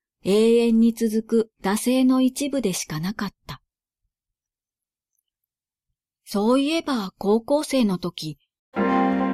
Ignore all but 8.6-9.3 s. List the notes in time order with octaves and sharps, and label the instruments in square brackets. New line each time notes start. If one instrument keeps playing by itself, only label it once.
[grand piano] G3 A#3 F4 [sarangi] C4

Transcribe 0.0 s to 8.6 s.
永遠に続く惰性の一部でしかなかった。そういえば高校生の時、